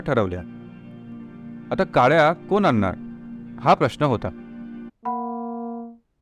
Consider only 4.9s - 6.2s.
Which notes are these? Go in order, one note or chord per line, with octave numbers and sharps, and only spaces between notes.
A#3 F#5 B5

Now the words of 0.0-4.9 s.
ठरवल्या. आता काड्या कोण आणणार? हा प्रश्न होता.